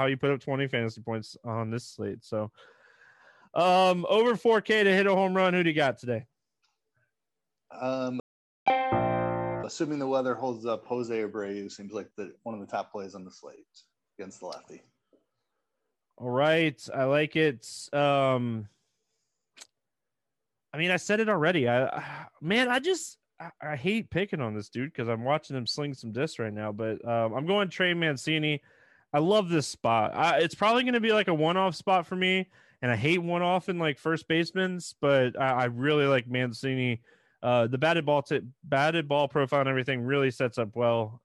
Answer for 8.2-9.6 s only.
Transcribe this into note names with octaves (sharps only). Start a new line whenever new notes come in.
C5 G5
A#1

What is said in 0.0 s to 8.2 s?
you put up 20 fantasy points on this slate. So, um, over 4K to hit a home run. Who do you got today? Um,